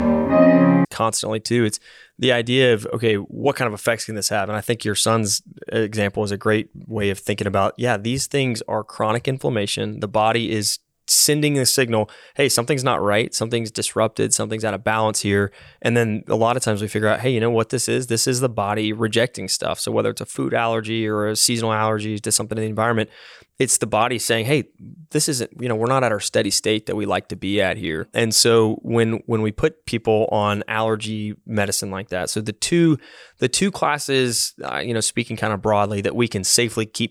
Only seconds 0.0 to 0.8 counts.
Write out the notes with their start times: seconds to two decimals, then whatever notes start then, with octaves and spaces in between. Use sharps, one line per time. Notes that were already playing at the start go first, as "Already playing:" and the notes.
Already playing: D#2 G3
0.29 C#3 F3 C4 D#5